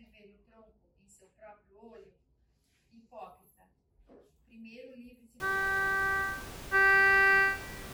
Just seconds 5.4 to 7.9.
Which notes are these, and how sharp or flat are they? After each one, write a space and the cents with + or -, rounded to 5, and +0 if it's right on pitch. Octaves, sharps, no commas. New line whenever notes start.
G4 -15
G4 -10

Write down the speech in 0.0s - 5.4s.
ver o tronco seu próprio olho? Hipócrita. Primeiro livre-se